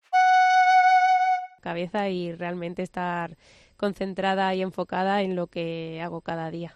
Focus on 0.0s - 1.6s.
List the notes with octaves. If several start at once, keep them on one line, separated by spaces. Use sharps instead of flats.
F#5